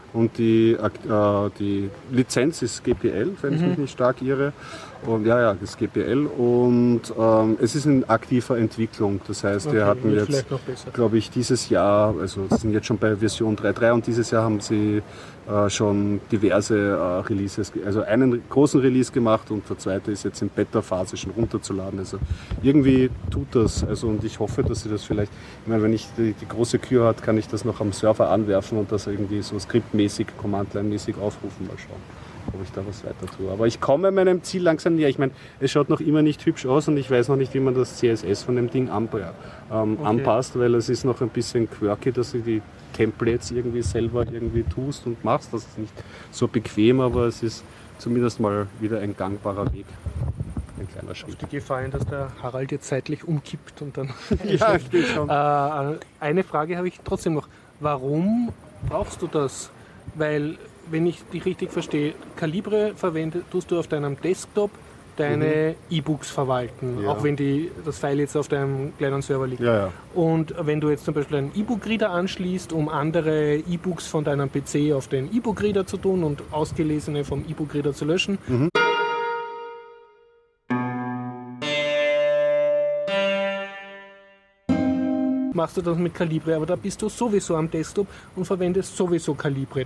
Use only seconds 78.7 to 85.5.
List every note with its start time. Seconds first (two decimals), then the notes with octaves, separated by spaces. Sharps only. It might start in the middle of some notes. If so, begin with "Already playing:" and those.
78.75 G#4 A#4 A#5
80.70 B2
81.62 D3
83.08 G3
84.69 C4 D#4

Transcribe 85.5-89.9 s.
machst du das mit Calibre. Aber da bist du sowieso am Desktop und verwendest sowieso Calibre.